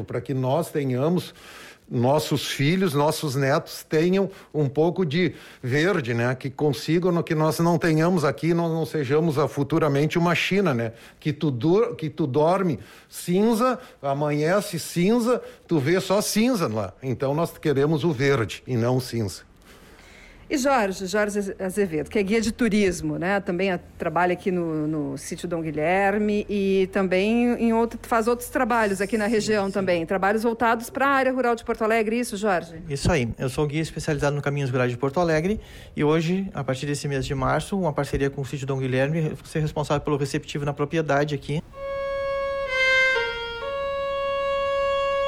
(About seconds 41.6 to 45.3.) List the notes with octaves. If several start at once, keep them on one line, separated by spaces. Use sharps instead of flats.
C#5
C5
A#4
C#5